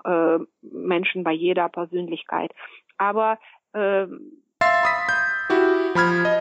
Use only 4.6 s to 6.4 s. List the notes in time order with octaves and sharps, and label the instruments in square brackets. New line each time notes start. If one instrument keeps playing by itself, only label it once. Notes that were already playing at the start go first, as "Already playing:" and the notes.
[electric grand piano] E5 F5 C6 E6 A6 C7
B5 D#6 B6
G6
E4 F#4 G4
F3 B5 F6 G#6
D#5